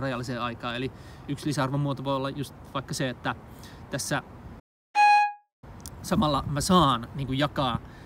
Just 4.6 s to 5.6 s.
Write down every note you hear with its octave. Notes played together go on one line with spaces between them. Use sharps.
G#5